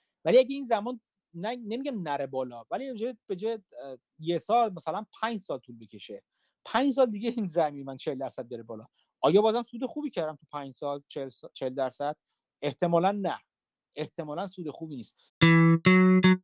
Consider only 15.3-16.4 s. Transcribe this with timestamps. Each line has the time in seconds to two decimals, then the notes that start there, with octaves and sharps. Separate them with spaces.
15.42 E3
15.86 F#3
16.24 F#3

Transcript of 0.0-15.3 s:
ولی اگه این زمان نه نمیگم نره بالا ولی به جای یه سال مثلا 5 سال طول بکشه. 5 سال دیگه این زمین من 40 درصد بره بالا. آیا بازم سود خوبی کردم تو 5 سال 40 درصد؟ احتمالا نه. احتمالا سود خوبی نیست.